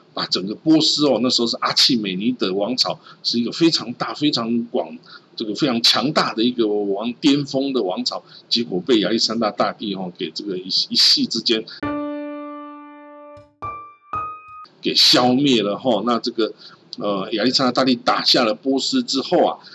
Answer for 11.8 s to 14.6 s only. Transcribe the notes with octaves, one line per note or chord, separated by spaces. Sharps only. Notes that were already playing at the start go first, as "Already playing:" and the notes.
D4
D6
D#6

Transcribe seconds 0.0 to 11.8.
啊，整个波斯哦，那时候是阿契美尼德王朝，是一个非常大、非常广、这个非常强大的一个王巅峰的王朝，结果被亚历山大大帝哦给这个一一夕之间